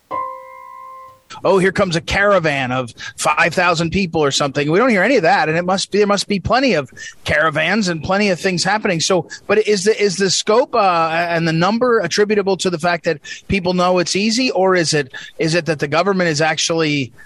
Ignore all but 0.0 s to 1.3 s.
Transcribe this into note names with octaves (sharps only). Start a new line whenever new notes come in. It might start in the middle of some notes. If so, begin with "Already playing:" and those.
C5 B5 C6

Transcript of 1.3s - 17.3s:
Oh, here comes a caravan of five thousand people or something. We don't hear any of that, and it must be there must be plenty of caravans and plenty of things happening. So, but is the is the scope uh, and the number attributable to the fact that people know it's easy, or is it is it that the government is actually